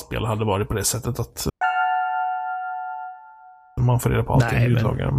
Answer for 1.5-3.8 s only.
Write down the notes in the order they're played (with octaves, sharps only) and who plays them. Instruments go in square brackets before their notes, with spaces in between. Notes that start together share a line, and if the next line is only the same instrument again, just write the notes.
[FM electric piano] F#5 A5 F6